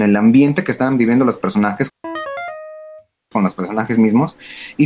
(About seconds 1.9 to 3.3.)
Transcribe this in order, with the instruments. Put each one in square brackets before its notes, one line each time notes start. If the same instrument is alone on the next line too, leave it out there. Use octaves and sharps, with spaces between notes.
[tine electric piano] E4
D#5
C#5
F5
D#5